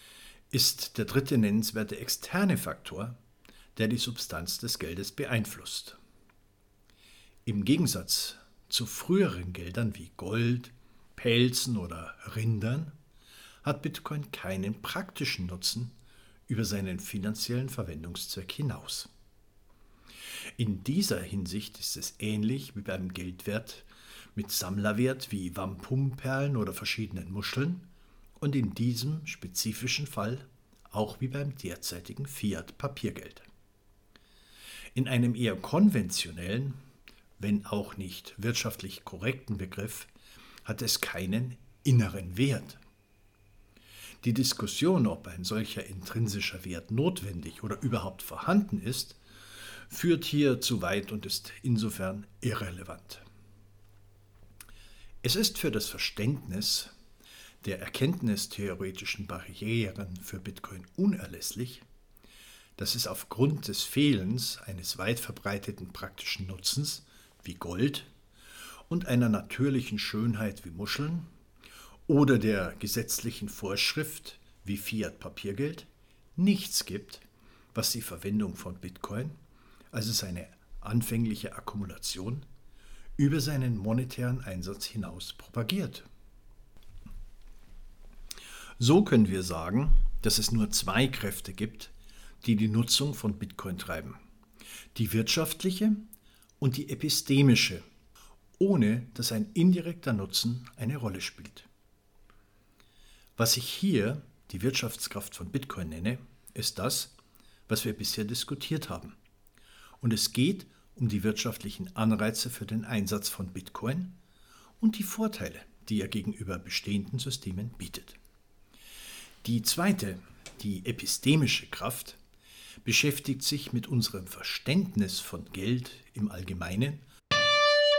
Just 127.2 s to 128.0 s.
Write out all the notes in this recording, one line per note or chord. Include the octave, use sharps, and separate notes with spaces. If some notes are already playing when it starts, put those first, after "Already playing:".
D5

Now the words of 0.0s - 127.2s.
ist der dritte nennenswerte externe Faktor, der die Substanz des Geldes beeinflusst. Im Gegensatz zu früheren Geldern wie Gold, Pelzen oder Rindern hat Bitcoin keinen praktischen Nutzen über seinen finanziellen Verwendungszweck hinaus. In dieser Hinsicht ist es ähnlich wie beim Geldwert mit Sammlerwert wie Wampumperlen oder verschiedenen Muscheln und in diesem spezifischen Fall auch wie beim derzeitigen Fiat-Papiergeld. In einem eher konventionellen, wenn auch nicht wirtschaftlich korrekten Begriff hat es keinen inneren Wert. Die Diskussion, ob ein solcher intrinsischer Wert notwendig oder überhaupt vorhanden ist, führt hier zu weit und ist insofern irrelevant. Es ist für das Verständnis der erkenntnistheoretischen Barrieren für Bitcoin unerlässlich, dass es aufgrund des Fehlens eines weit verbreiteten praktischen Nutzens wie Gold und einer natürlichen Schönheit wie Muscheln oder der gesetzlichen Vorschrift wie Fiat-Papiergeld nichts gibt, was die Verwendung von Bitcoin, also seine anfängliche Akkumulation, über seinen monetären Einsatz hinaus propagiert. So können wir sagen, dass es nur zwei Kräfte gibt, die die Nutzung von Bitcoin treiben. Die wirtschaftliche und die epistemische, ohne dass ein indirekter Nutzen eine Rolle spielt. Was ich hier die Wirtschaftskraft von Bitcoin nenne, ist das, was wir bisher diskutiert haben. Und es geht um die wirtschaftlichen Anreize für den Einsatz von Bitcoin und die Vorteile, die er gegenüber bestehenden Systemen bietet. Die zweite, die epistemische Kraft, beschäftigt sich mit unserem Verständnis von Geld im Allgemeinen